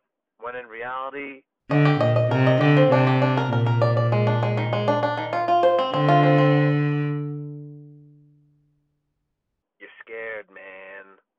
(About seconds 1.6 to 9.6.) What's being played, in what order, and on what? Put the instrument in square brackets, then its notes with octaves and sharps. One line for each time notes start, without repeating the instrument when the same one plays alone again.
[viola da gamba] D3 [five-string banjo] D#5
[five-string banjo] G4
[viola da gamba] A#2 [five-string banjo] D#5
[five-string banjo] D#5
[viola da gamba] C3 [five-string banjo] A#4
[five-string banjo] D#5
[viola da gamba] D3 [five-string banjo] G4
[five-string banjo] C4
[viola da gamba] C3 [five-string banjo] D4
[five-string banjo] G4
D4
A#4
[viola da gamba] A#2 [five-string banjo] A#4
[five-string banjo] A#4
D5
D5
G#3
D4
G#3
D#3
G#3
D4
D4
D#3
F4
F4
C5
C4
[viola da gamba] D3 [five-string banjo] C4
[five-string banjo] F4
C4
C4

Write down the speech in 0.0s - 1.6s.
When in reality,